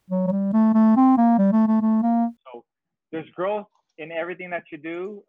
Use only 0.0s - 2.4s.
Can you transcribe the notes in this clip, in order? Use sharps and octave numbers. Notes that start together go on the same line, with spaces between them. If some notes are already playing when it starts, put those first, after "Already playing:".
F#3
F#3
G3
A3
A3
C4
A#3
G3
A3
A3
A3
A#3